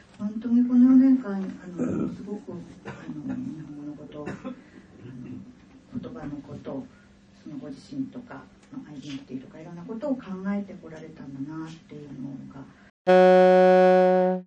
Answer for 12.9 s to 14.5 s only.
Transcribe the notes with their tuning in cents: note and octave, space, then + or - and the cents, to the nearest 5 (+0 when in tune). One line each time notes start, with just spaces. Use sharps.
F#3 -10